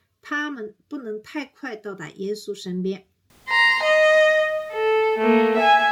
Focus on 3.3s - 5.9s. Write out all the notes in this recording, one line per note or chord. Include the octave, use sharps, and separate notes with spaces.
A#5 C6
D#5
A4
A3 A#3
E5 G#5